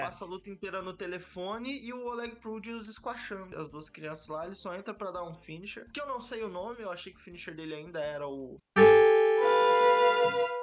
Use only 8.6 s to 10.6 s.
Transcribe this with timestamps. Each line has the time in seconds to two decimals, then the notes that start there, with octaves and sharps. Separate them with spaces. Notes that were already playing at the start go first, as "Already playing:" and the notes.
8.76 G4 A4 G#5
9.39 B4 F5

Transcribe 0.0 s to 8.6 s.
passa a luta inteira no telefone e o Oleg Prudius esquachando as duas crianças lá. Ele só entra pra dar um finisher. Que eu não sei o nome, eu achei que o finisher dele ainda era o